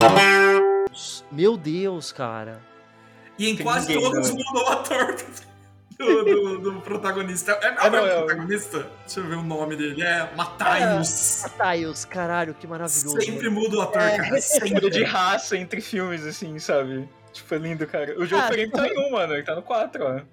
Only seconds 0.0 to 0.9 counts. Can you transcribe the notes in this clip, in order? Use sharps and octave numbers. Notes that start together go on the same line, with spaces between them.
A2
F#2
G3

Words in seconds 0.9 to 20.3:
Deus. Meu Deus, cara. E em Tem quase todos mudou o ator do, do, do, protagonista. É, é, não, é o protagonista? Deixa eu ver o nome dele. É Mataios. É, caralho, que maravilhoso. Sempre muda o ator, é. cara. Sempre. Muda de raça entre filmes, assim, sabe? Tipo, é lindo, cara. O jogo ah, Frame tá em um, mano. Ele tá no 4, ó.